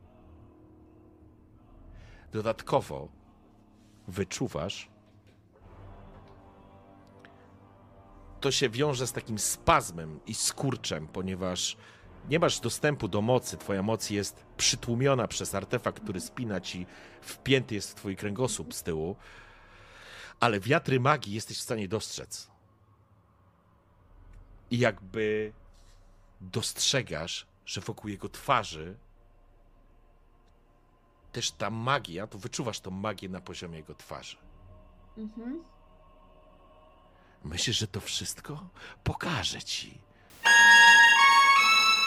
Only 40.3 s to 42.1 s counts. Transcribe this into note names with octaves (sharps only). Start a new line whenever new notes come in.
A#5 G#6
C#6
E6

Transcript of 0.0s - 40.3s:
Dodatkowo wyczuwasz, to się wiąże z takim spazmem i skurczem, ponieważ nie masz dostępu do mocy. Twoja moc jest przytłumiona przez artefakt, który spina ci, wpięty jest w twój kręgosłup z tyłu. Ale wiatry magii jesteś w stanie dostrzec. I jakby dostrzegasz, że wokół jego twarzy też ta magia, to wyczuwasz tą magię na poziomie jego twarzy. Mhm. Myślisz, że to wszystko? Pokażę ci.